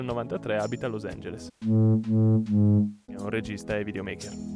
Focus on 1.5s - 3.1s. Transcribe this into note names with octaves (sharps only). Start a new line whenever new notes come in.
A2
A2
G#2